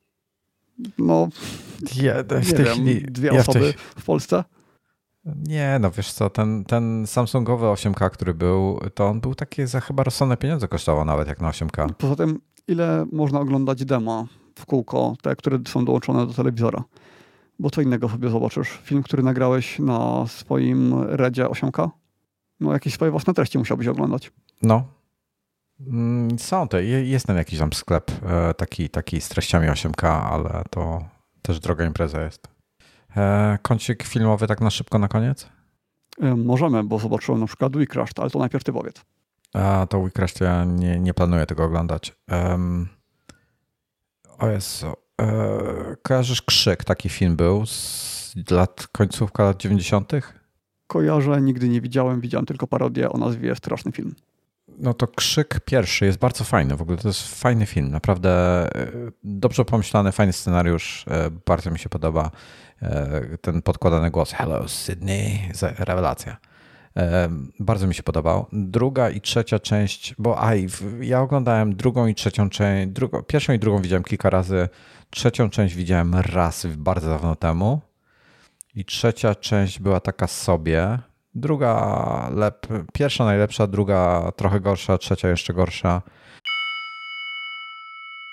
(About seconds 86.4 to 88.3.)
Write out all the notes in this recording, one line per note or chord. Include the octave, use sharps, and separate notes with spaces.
E6 C#7 F#7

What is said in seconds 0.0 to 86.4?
No, ja, w tej wiem, chwili, dwie ja osoby w, tej... w Polsce. Nie, no wiesz co, ten, ten Samsungowy 8K, który był, to on był taki za chyba rozsądne pieniądze kosztował nawet jak na 8K. Poza tym, ile można oglądać demo w kółko, te, które są dołączone do telewizora? Bo co innego sobie zobaczysz? Film, który nagrałeś na swoim Redzie 8K? No jakieś swoje własne treści musiałbyś oglądać. No. Mm, są te, jest tam jakiś tam sklep e, taki, taki z treściami 8K, ale to też droga impreza jest. E, kącik filmowy tak na szybko na koniec? E, możemy, bo zobaczyłem na przykład WeCrashed, ale to najpierw ty powiedz. A, to WeCrashed ja nie, nie planuję tego oglądać. Um, o Jezu. E, kojarzysz Krzyk? Taki film był z lat, końcówka lat 90. Kojarzę, nigdy nie widziałem, widziałem tylko parodię o nazwie Straszny Film. No to Krzyk pierwszy jest bardzo fajny. W ogóle to jest fajny film. Naprawdę e, dobrze pomyślany, fajny scenariusz. E, bardzo mi się podoba e, ten podkładany głos. Hello Sydney. Rewelacja. Bardzo mi się podobał. Druga i trzecia część, bo aj, ja oglądałem drugą i trzecią część. Drugą, pierwszą i drugą widziałem kilka razy. Trzecią część widziałem raz bardzo dawno temu. I trzecia część była taka sobie druga lep, pierwsza najlepsza, druga trochę gorsza, trzecia jeszcze gorsza.